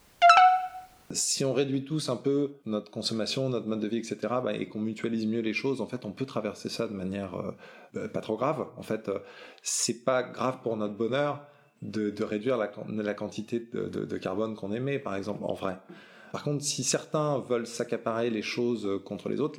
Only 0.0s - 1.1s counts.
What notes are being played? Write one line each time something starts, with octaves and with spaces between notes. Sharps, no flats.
F5
E6
F#5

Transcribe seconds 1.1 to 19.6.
si on réduit tous un peu notre consommation, notre mode de vie, etc., bah, et qu'on mutualise mieux les choses, en fait, on peut traverser ça de manière euh, bah, pas trop grave. En fait, euh, c'est pas grave pour notre bonheur de, de réduire la, la quantité de, de, de carbone qu'on émet, par exemple, en vrai. Par contre, si certains veulent s'accaparer les choses contre les autres,